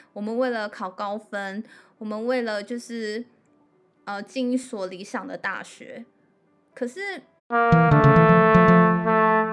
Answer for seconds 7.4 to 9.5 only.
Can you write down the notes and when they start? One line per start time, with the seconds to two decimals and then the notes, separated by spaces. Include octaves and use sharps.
7.52 A#3
7.72 E3
7.91 D3 A3
8.04 C#3
8.16 E3
8.29 F3
8.54 F3
8.68 F3
9.06 A3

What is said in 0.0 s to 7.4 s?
我们为了考高分，我们为了就是呃进一所理想的大学。可是。